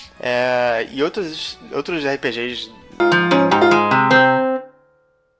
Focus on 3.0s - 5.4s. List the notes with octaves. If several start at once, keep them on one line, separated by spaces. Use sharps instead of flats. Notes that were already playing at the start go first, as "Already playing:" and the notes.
Already playing: G#2 F4
F3
G#2 C#4
G#2 G4
F4
G#3
C3
C4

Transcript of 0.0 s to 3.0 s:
é, e outros, outros RPGs